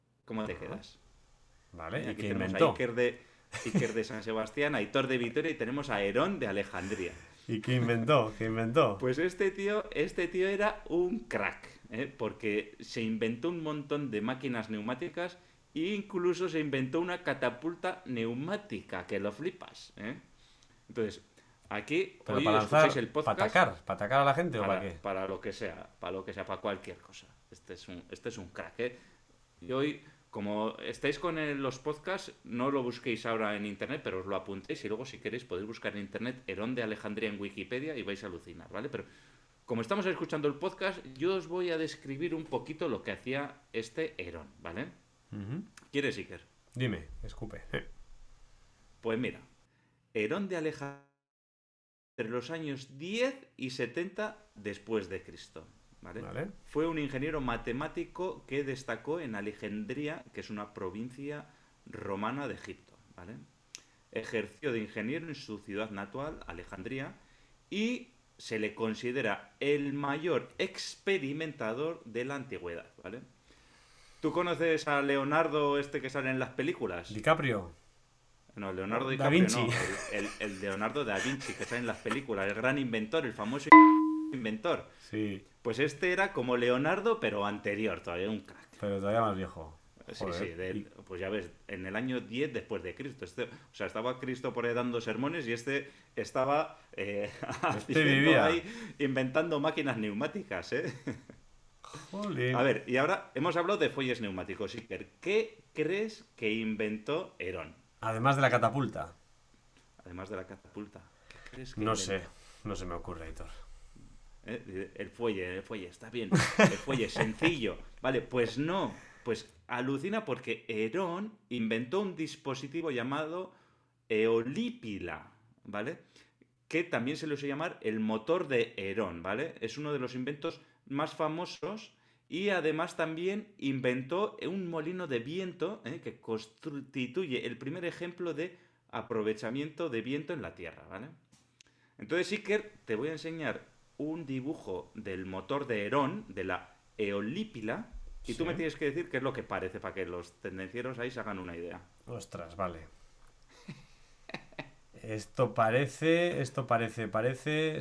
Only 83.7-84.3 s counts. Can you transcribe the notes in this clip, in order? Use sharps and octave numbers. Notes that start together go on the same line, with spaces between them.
D#4